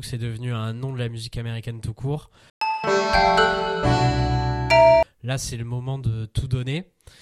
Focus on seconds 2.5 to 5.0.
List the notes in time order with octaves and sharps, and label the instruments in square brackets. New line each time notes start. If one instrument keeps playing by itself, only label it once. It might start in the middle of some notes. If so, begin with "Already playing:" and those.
[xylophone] A5
[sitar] G3 A3
[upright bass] F3 [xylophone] F5 G5 G6
[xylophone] A4 E6 F#6
[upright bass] C2 B2 [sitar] D4 E4 F#4
[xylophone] E5 A#5 D7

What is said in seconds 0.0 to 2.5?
C'est devenu un nom de la musique américaine tout court.